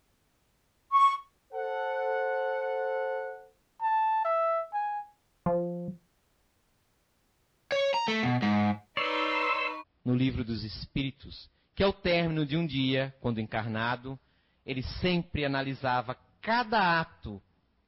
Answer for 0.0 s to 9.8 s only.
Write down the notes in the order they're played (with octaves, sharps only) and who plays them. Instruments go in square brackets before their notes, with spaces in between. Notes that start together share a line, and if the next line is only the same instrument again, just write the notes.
[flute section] C#6
[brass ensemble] A4 C5 F#5
[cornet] A5
E5
G#5
[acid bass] F3
[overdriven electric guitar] C#5
A#5
A3
B2
G#2
[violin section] D#4 B4 [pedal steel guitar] C#5 D5 [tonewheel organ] C6 E6 [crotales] C#6